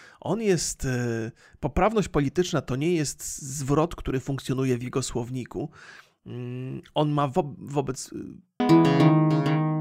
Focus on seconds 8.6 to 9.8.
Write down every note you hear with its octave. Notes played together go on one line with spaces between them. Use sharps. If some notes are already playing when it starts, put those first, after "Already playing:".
Already playing: G#3 B3
E3
C#3
D#3
C#3
D#3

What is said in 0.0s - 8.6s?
On jest, e, poprawność polityczna to nie jest zwrot, który funkcjonuje w jego słowniku. Mm, on ma wo, wobec,